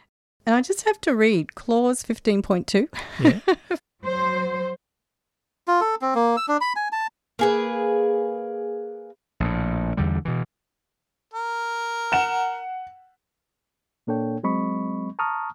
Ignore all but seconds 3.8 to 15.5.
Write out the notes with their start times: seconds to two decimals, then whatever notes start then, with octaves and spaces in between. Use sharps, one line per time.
4.01 F#3 C5
5.68 F4
5.81 A4
6.02 C4
6.15 A#3
6.37 E6
6.48 D4
6.61 B5
6.76 G#5
6.92 A5
7.39 A#3 G#4 B4
9.40 A#1 A2
9.97 E2 D3 G3
10.25 B2 E3
11.34 A#4
12.12 F#5 E7
14.07 A#2 A#3 D4 A4 C#5 G5
14.43 F#3 G#3 C4 D#5 B5 C#6
15.19 A5 A#5 C#6 D#6 F6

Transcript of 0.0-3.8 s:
And I just have to read clause 15.2 Yeah.